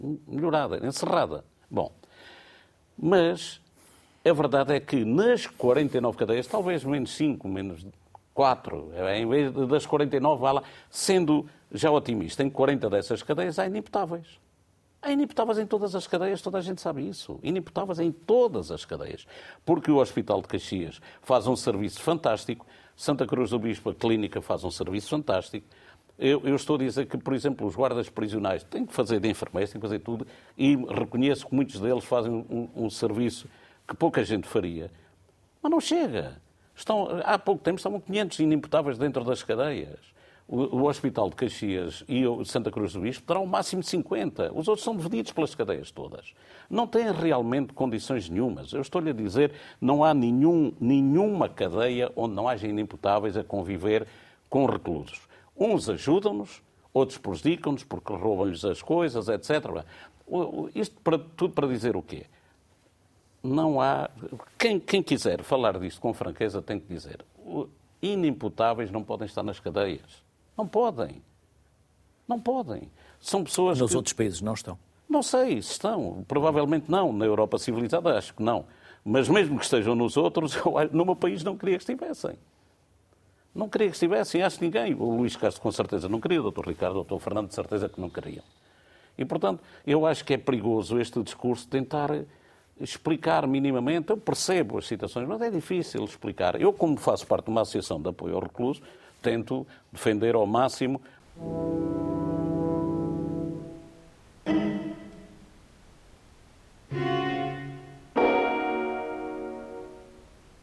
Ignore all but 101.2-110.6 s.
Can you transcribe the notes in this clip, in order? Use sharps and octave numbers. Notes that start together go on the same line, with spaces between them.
A1 D2 G2 E3
C#2 D#3 D#4 E4 B5
C#3 C4 F4 F#4
A#3 C#4 D#4 F#4 A#4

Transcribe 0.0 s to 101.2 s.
melhorada, encerrada. Bom, mas a verdade é que nas 49 cadeias, talvez menos 5, menos 4, em vez das 49, vá lá, sendo já otimista, em 40 dessas cadeias há inimputáveis. Há inimputáveis em todas as cadeias, toda a gente sabe isso. Inimputáveis em todas as cadeias. Porque o Hospital de Caxias faz um serviço fantástico, Santa Cruz do Bispo, a clínica, faz um serviço fantástico. Eu, eu, estou a dizer que, por exemplo, os guardas prisionais têm que fazer de enfermeiros, têm que fazer tudo, e reconheço que muitos deles fazem um, um serviço que pouca gente faria. Mas não chega. Estão, há pouco tempo estavam 500 inimputáveis dentro das cadeias o, Hospital de Caxias e o Santa Cruz do Bispo terão o máximo de 50. Os outros são divididos pelas cadeias todas. Não têm realmente condições nenhumas. Eu estou-lhe a dizer, não há nenhum, nenhuma cadeia onde não haja inimputáveis a conviver com reclusos. Uns ajudam-nos, outros prejudicam-nos porque roubam-lhes as coisas, etc. Isto para, tudo para dizer o quê? Não há. Quem, quem quiser falar disto com franqueza tem que dizer. Inimputáveis não podem estar nas cadeias. Não podem. Não podem. São pessoas. Nos que... outros países não estão? Não sei se estão. Provavelmente não. Na Europa civilizada, acho que não. Mas mesmo que estejam nos outros, eu, no meu país não queria que estivessem. Não queria que estivessem, acho que ninguém. O Luís Castro com certeza não queria, o Dr. Ricardo, o Dr. Fernando de certeza que não queriam. E, portanto, eu acho que é perigoso este discurso tentar explicar minimamente. Eu percebo as citações, mas é difícil explicar. Eu, como faço parte de uma associação de apoio ao recluso, tento defender ao máximo.